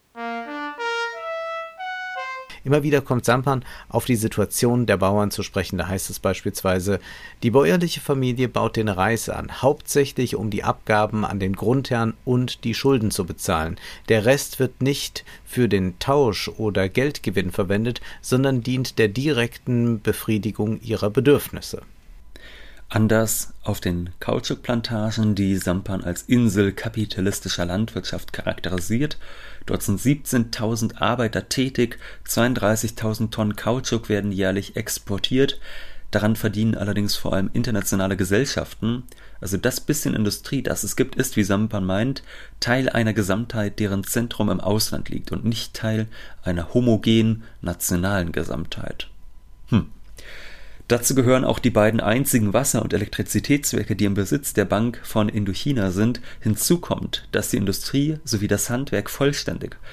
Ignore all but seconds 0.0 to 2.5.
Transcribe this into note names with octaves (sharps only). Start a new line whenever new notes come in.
A#3
D4
A#4
E5
F#5
C5